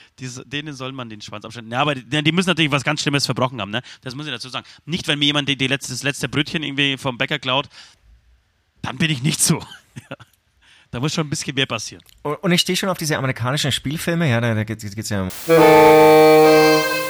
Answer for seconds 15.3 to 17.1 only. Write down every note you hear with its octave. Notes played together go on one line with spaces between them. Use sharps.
E3
D#3 A4
C5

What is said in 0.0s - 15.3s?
die, denen soll man den Schwanz abschneiden. Ja, aber die, die müssen natürlich was ganz Schlimmes verbrochen haben, ne? Das muss ich dazu sagen. Nicht, wenn mir jemand die, die letzte, das letzte Brötchen irgendwie vom Bäcker klaut, dann bin ich nicht so. Da muss schon ein bisschen mehr passieren. Und ich stehe schon auf diese amerikanischen Spielfilme, ja, da, da geht es ja um